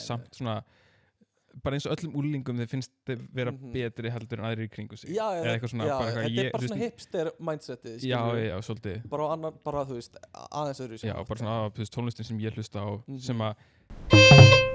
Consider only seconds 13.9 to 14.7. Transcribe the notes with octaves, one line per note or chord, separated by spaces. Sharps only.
G#2 C5
C#3
G#2 C3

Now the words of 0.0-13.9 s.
samt svona bara eins og öllum úlingum þeir finnst þeir vera Mhm. betri heldur en aðrir í kringu sig. Já, eða eitthvað svona já, bara eitthvað þetta ég, er bara svona veist, hipster mindsetið svolítið. Bara, á annan, bara þú veist, aðeins öðru já, bara svona að, veist, tónlistin sem ég hlusta á Mhm. sem að,